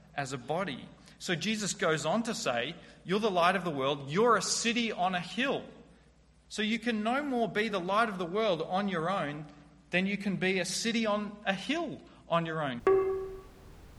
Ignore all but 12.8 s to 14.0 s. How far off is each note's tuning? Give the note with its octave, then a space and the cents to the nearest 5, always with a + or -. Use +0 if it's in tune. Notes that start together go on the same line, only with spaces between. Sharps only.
G4 -40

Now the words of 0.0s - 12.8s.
as a body. So Jesus goes on to say, You're the light of the world, you're a city on a hill. So you can no more be the light of the world on your own than you can be a city on a hill on your own.